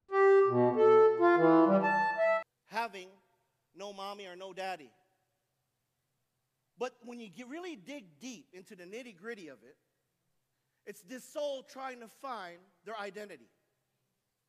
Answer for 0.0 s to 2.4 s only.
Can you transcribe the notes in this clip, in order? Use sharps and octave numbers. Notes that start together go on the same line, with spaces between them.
G4
B2
A4
F4
E3
G3
A5
E5